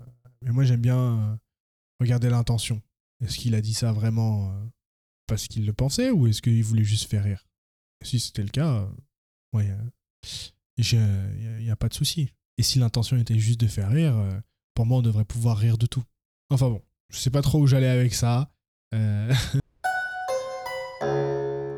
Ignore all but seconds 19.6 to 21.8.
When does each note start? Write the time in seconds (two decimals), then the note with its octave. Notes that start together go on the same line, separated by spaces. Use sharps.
19.84 F#5
20.28 C5
20.66 B5
21.01 C#2